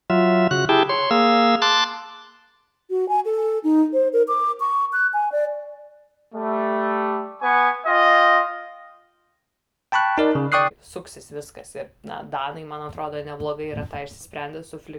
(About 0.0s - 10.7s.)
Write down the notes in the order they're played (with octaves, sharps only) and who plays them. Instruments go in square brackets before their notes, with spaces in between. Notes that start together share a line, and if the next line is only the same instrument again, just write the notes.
[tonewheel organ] F#3 F4 E5
C#3 F#4 F#6
E4 G4 G#4 G5 A5
C#5 C6
A#3 G#4 F5 E6
A5 C6 D6 F#6 A6
[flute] F#4
G#5
A4
D#4
C5
A#4
D6
C#6
F#6
G#5
D5
[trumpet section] G3 A3
B3 G#5 C#6
F4 D#5 G5
[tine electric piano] G5 A5 B5 C#6 F#6
D#4 A#4 D5
C#3
D5 G5 C#6 D#6 F#6 C7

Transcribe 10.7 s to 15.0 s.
suksis viskas. Ir, na, Danai, man atrodo, neblogai yra tą išsisprendę su